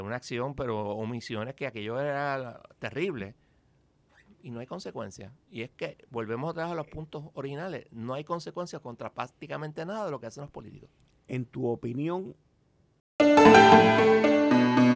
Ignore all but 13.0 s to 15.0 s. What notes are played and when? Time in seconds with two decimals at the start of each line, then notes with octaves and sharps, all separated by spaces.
13.20 D4
13.37 A4 A5
13.45 A2
13.54 G4 G5
13.72 A2
13.98 A3
14.24 D4
14.51 B2
14.77 B2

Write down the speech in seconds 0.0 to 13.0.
una acción, pero omisiones que aquello era terrible y no hay consecuencias. Y es que volvemos vez a los puntos originales, no hay consecuencias contra prácticamente nada de lo que hacen los políticos. En tu opinión,